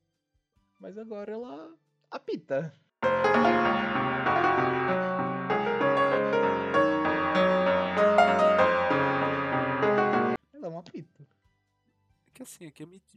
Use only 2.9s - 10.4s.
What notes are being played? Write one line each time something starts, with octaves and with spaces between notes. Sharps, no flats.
F1 C5
G#4
D#2
F4
C#2
C3
F2 F#4
F4
F#4
C3
F#3
C3
C#2 G#4
A#4
C#3 C#5
C#5
G#3 C5
A#4
F#2
D#3 C#5
F2
F#3
F#2
G#3 D#5
F5
F#2
D#5
F2 C5
C#3
F2
C3
G#3 G#4
F#4
A#2 F#4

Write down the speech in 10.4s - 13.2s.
Ela é uma apita. É que assim, aqui é meio,